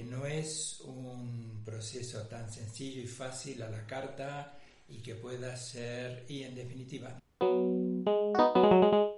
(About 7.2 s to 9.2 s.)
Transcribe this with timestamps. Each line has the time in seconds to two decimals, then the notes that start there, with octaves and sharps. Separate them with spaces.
7.41 F#3 B3
8.07 G#3
8.35 F#4
8.39 B3 D#4
8.55 F#3 B3
8.63 G#3
8.71 F#3
8.82 G#3
8.92 G#3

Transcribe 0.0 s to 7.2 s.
no es un proceso tan sencillo y fácil a la carta y que pueda ser, y en definitiva,